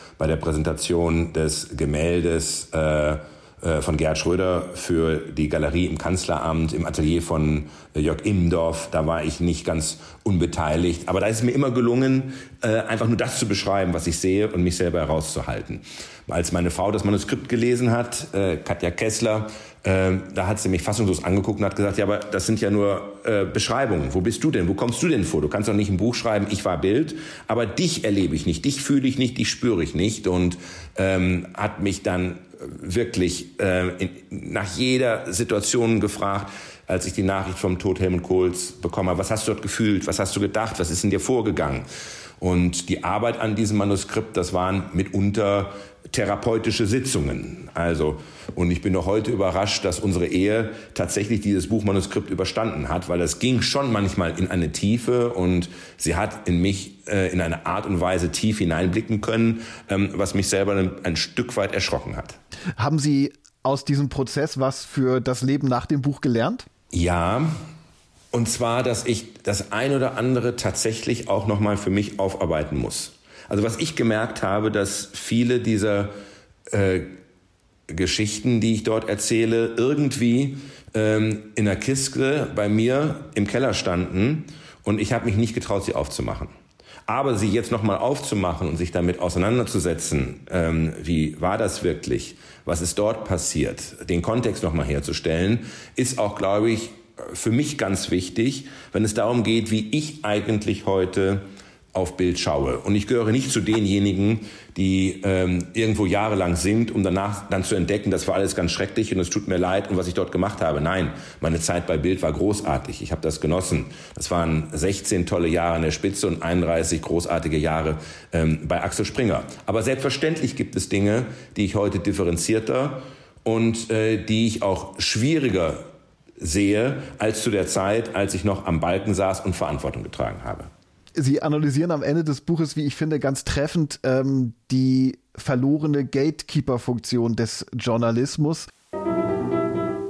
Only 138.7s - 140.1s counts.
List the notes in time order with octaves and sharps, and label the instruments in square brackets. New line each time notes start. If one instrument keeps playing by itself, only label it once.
[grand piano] G3 D#4
E4
B1
E4
B1 G4
B2 G4
E4
G3
B1 E4
G4